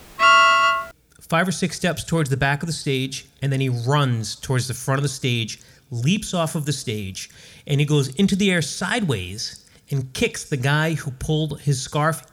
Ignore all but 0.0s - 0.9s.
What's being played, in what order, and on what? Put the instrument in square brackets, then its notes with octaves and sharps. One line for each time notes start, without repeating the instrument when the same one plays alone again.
[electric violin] E5 F6 [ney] C#6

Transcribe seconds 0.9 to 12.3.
five or six steps towards the back of the stage, and then he runs towards the front of the stage, leaps off of the stage, and he goes into the air sideways and kicks the guy who pulled his scarf